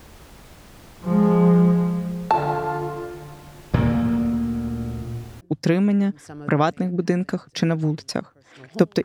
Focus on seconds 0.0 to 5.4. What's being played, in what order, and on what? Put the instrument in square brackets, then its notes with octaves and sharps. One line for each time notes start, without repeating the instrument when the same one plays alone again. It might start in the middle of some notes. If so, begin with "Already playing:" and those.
[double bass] F3 G#3
[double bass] D3 [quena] F4 [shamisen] A5
[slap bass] D2 A#2 A#3